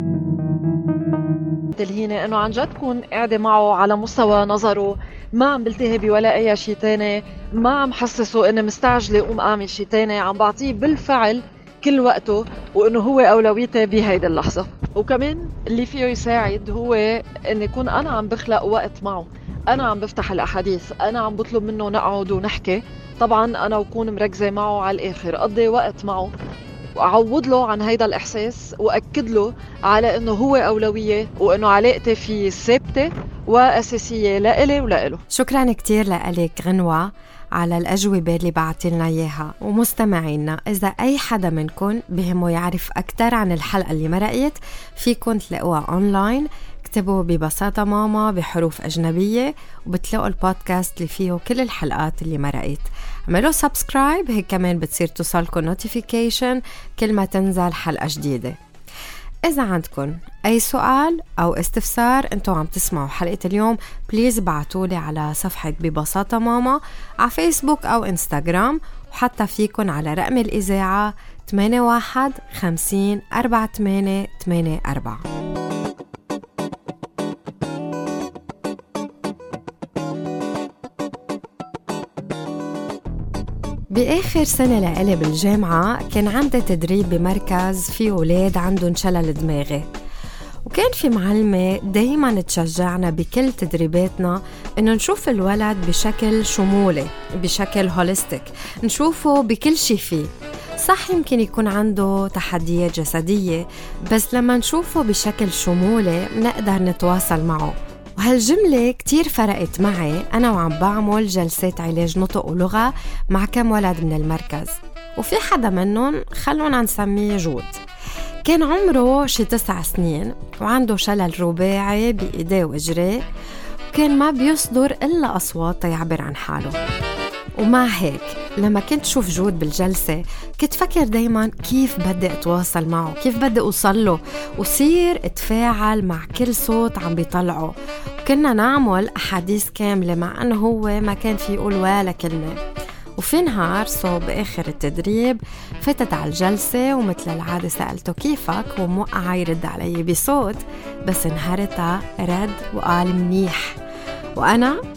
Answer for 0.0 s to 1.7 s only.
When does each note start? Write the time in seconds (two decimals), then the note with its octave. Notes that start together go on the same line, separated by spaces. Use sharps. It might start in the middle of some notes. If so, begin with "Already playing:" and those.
Already playing: G2 D3 E3 F#3 A#3 E4
0.14 D#3 D#4
0.39 D#3 D#4
0.64 E3 E4
0.88 D#4
1.00 E4
1.13 D#3 D#4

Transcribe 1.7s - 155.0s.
تلهيني إنه عن جد كون قاعدة معه على مستوى نظره. ما عم بلتهي بولا أي شيء تاني. ما عم حسسه إني مستعجلة قوم أعمل شيء تاني. عم بعطيه بالفعل كل وقته وإنه هو أولويتي بهيدي اللحظة. وكمان اللي فيه يساعد هو إني يكون أنا عم بخلق وقت معه. أنا عم بفتح الأحاديث أنا عم بطلب منه نقعد ونحكي. طبعا أنا بكون مركزة معه على الآخر قضي وقت معه. وأعوض له عن هيدا الإحساس وأكد له على إنه هو أولوية وإنه علاقتي فيه ثابته وأساسية لإلي ولإله. شكرا كثير لك غنوة على الأجوبة اللي بعتي لنا إياها. ومستمعينا إذا أي حدا منكم بهمه يعرف أكثر عن الحلقة اللي مرقت فيكن تلاقوها أونلاين اكتبوا ببساطة ماما بحروف أجنبية وبتلاقوا البودكاست اللي فيه كل الحلقات اللي مرقت. اعملوا subscribe هيك كمان بتصير توصلكم notification كل ما تنزل حلقة جديدة. إذا عندكم أي سؤال أو استفسار انتو عم تسمعوا حلقة اليوم please بعتولي على صفحة ببساطة ماما على فيسبوك أو إنستغرام وحتى فيكن على رقم الإذاعة 81 50 48 84 بآخر سنة لإلي بالجامعة كان عندي تدريب بمركز فيه أولاد عندهم شلل دماغي. وكان في معلمة دايما تشجعنا بكل تدريباتنا إنه نشوف الولد بشكل شمولي بشكل هوليستيك نشوفه بكل شي فيه. صح يمكن يكون عنده تحديات جسدية بس لما نشوفه بشكل شمولي بنقدر نتواصل معه. وهالجملة كتير فرقت معي أنا وعم بعمل جلسات علاج نطق ولغة مع كم ولد من المركز. وفي حدا منهم خلونا نسميه جود. كان عمره شي تسع سنين وعنده شلل رباعي بإيديه وإجريه وكان ما بيصدر إلا أصوات تيعبر عن حاله. ومع هيك لما كنت شوف جود بالجلسة كنت فكر دايما كيف بدي أتواصل معه كيف بدي أوصل له. وصير أتفاعل مع كل صوت عم بيطلعه. كنا نعمل أحاديث كاملة مع أنه هو ما كان في يقول ولا كلمة. وفي نهار صوب آخر التدريب فتت على الجلسة ومثل العادة سألته كيفك؟ وموقع يرد علي بصوت بس نهارتها رد وقال منيح. وأنا